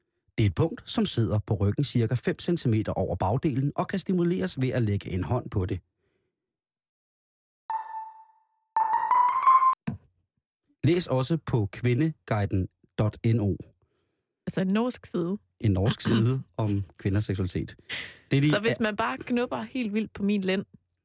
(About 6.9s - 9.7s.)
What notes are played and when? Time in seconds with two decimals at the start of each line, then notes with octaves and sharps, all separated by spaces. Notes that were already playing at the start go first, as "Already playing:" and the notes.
7.70 A5
8.76 A5
8.93 A#5
9.11 B5
9.29 C6
9.43 C#6
9.47 C6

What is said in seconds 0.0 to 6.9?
Det er et punkt, som sidder på ryggen cirka 5 cm over bagdelen og kan stimuleres ved at lægge en hånd på det.